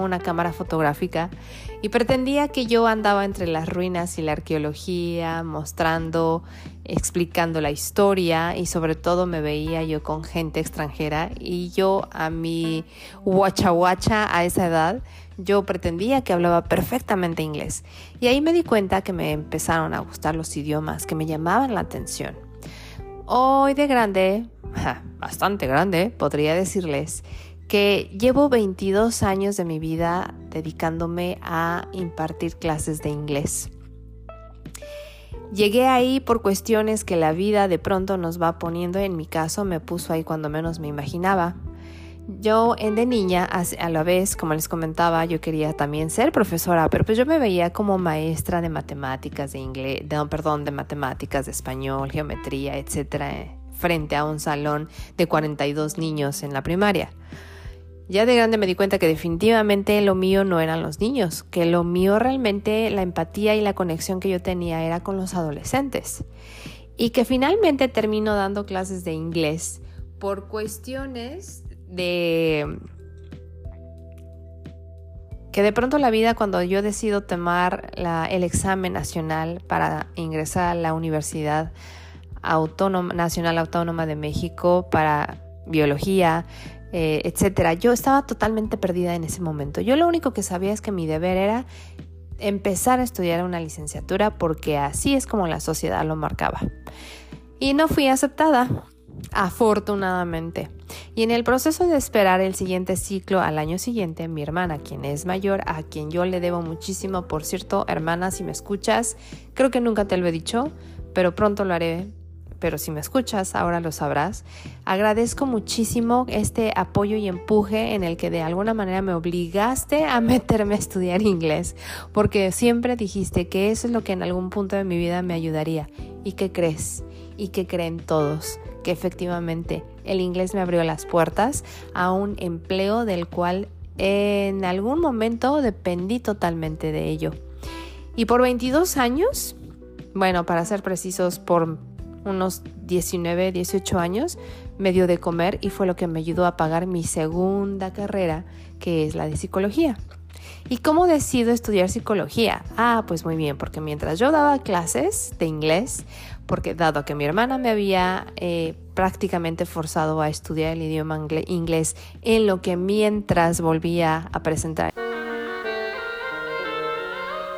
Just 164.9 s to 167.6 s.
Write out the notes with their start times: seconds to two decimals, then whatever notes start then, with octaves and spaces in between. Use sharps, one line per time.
164.97 A#3 F#4
165.13 D#4
165.24 D#4
165.30 D4
165.48 F#4
165.64 A3 G4
165.94 C5
165.98 A#4
166.23 C5
166.31 D#3 A#4
166.48 C5
166.59 F#3
166.64 D#3 A4
166.82 A4
166.99 F#3 A#4
167.15 C5
167.32 D#5